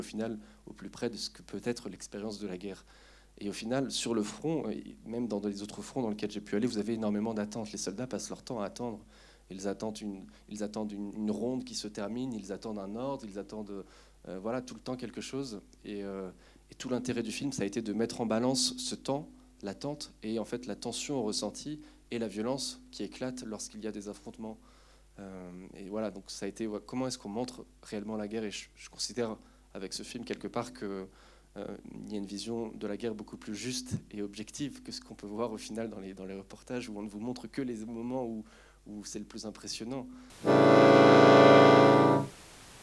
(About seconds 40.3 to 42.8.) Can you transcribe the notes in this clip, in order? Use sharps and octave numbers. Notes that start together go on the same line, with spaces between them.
A2 C#3 E3 G3 D4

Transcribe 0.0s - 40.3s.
final au plus près de ce que peut être l'expérience de la guerre. Et au final, sur le front, et même dans les autres fronts dans lesquels j'ai pu aller, vous avez énormément d'attentes. Les soldats passent leur temps à attendre. Ils attendent une, ils attendent une, ronde qui se termine, ils attendent un ordre, ils attendent euh, voilà, tout le temps quelque chose. Et, euh, et tout l'intérêt du film, ça a été de mettre en balance ce temps, l'attente, et en fait la tension ressentie et la violence qui éclate lorsqu'il y a des affrontements. Euh, et voilà, donc ça a été comment est-ce qu'on montre réellement la guerre? Et je, considère avec ce film quelque part qu'il euh, y a une vision de la guerre beaucoup plus juste et objective que ce qu'on peut voir au final dans les, dans les reportages où on ne vous montre que les moments où, où c'est le plus impressionnant.